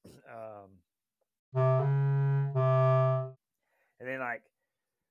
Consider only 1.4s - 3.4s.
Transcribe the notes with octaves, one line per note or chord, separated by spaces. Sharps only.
C3
C#3
C3